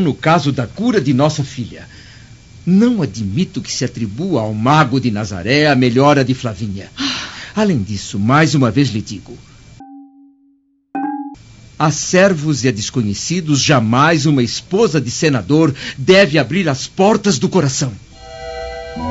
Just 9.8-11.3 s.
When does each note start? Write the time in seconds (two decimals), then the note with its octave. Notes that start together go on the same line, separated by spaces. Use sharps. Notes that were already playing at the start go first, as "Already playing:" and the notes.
Already playing: C#4
10.95 C#4
11.03 D4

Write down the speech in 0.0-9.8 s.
no caso da cura de nossa filha. Não admito que se atribua ao mago de Nazaré a melhora de Flavinha. Além disso, mais uma vez lhe digo: